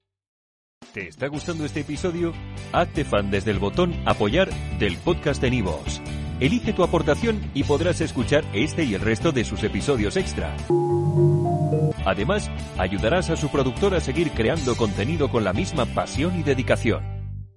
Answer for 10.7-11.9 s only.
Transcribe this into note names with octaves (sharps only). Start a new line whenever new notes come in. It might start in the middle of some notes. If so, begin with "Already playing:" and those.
Already playing: D3 F4 G#5
G2 F4
D#3
D3 F4
C3
D#3 F5
D3
A#4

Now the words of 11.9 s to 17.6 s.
Además, ayudarás a su productor a seguir creando contenido con la misma pasión y dedicación.